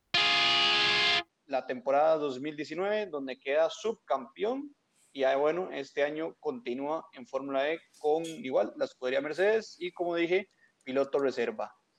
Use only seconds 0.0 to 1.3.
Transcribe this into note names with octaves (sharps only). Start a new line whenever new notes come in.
F4 G#4